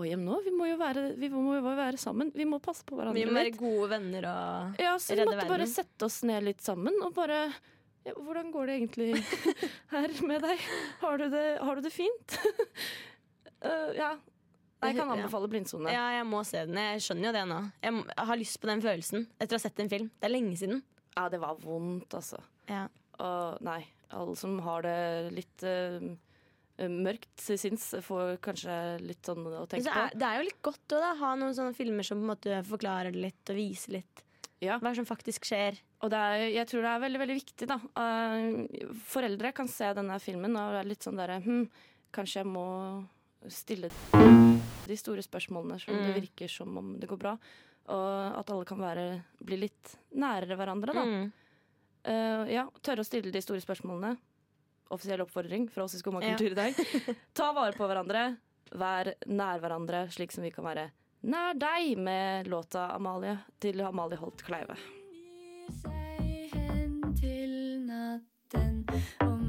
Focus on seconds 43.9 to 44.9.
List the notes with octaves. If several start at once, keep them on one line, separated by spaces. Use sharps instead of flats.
G#2
A3
A#2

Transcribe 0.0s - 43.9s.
hjem nå. Vi må jo være, vi må jo være sammen. Vi må passe på hverandre Vi må være litt. gode venner og Ja, så vi måtte måtte bare sette oss ned litt sammen og bare Hvordan går det egentlig her med deg? Har du det, har du det fint? uh, ja. Jeg kan anbefale Blindsone. Ja, jeg må se den. Jeg skjønner jo det nå. Jeg har lyst på den følelsen etter å ha sett en film. Det er lenge siden. Ja, det var vondt, altså. Ja. Og nei, alle som har det litt uh, mørkt til sinns, får kanskje litt sånn å tenke på. det er jo litt godt å ha noen sånne filmer som på en måte forklarer det litt og viser litt Ja. hva som faktisk skjer. Og det er, jeg tror det er veldig veldig viktig. da Eh, Foreldre kan se denne filmen og være litt sånn derre hm, Kanskje jeg må stille